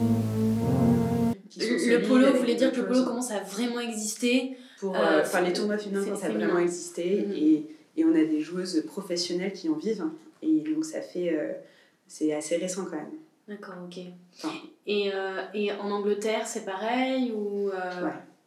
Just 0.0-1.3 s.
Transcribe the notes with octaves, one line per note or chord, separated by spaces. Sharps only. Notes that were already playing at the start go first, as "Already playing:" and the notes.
Already playing: A1 A2 A#3
A3
G1 F2 C3 A#3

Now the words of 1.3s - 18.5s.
qui sont Le polo, vous voulez dire que le polo commence à vraiment exister pour, euh, Enfin, les tournois féminins commencent à vraiment exister mhm. et, et, on a des joueuses professionnelles qui en vivent. Et donc, ça fait. Euh, c'est assez récent quand même. D'accord, ok. et, euh, et en Angleterre, c'est pareil ou Ouais.